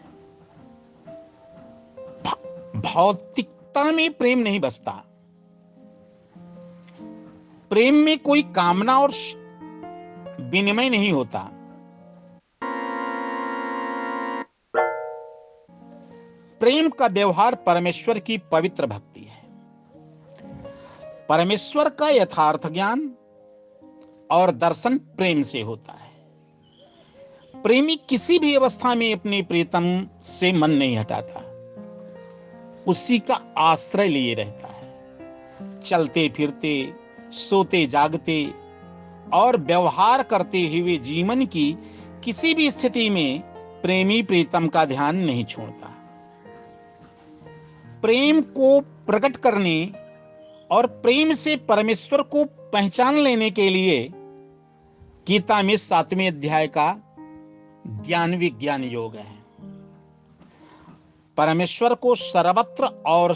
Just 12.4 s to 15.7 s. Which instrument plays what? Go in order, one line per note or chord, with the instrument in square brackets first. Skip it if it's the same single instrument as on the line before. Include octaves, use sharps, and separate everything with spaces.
[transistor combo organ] A#3 C4 C#4 F4 A#4 B4
[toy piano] A#4 B4 C#5 D#5 F#5 A5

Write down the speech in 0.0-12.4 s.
भौतिकता में प्रेम नहीं बसता। प्रेम में कोई कामना और विनिमय नहीं होता।